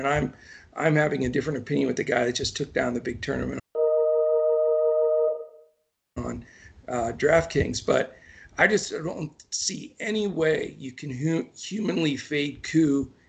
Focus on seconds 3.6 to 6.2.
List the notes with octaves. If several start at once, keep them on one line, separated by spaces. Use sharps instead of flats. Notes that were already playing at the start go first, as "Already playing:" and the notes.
A#4 D#5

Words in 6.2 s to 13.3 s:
on uh, DraftKings. But I just don't see any way you can hu- humanly fade Koo